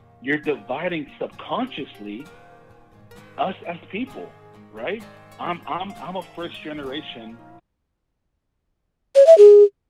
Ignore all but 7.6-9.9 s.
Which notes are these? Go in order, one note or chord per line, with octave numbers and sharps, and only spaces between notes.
C#5
E5
G#4